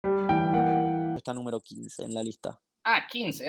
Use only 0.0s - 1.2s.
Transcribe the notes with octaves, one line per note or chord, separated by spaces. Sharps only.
G3
E3 G5
A#3 F#5